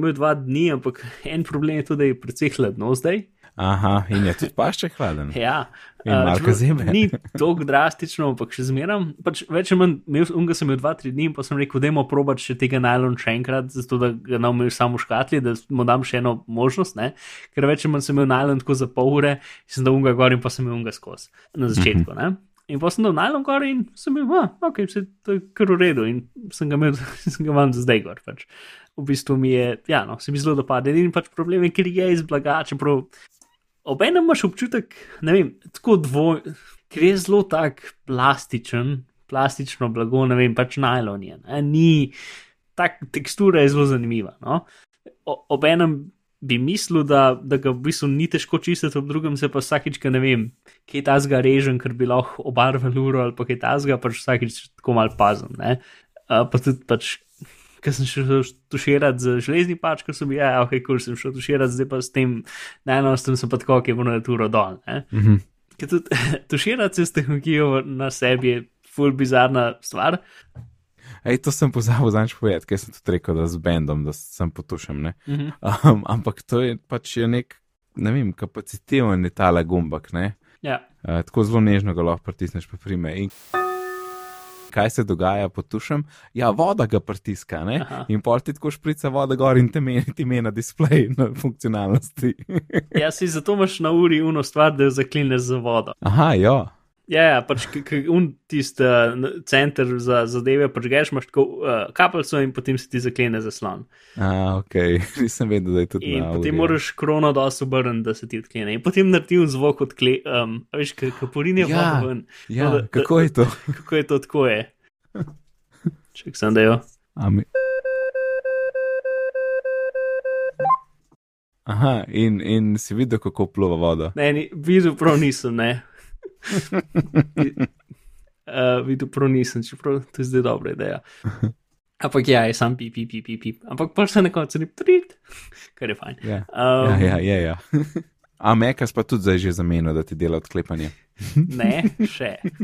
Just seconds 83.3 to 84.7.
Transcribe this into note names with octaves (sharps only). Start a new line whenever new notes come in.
F#4 D#6 A6